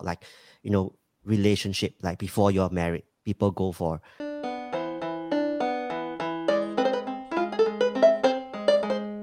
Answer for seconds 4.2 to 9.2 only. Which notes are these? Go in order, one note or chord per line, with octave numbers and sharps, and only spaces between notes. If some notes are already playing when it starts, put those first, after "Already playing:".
Already playing: D4
B3
E3 C5
E3
D4
B3
E3
E3
G#3 D5
C4 B4
C5
B4
C4
E4
G#3 F4
G#4
A4
G#3
B4
C4
E5
C4 C5
G#3
D5
G#3
C5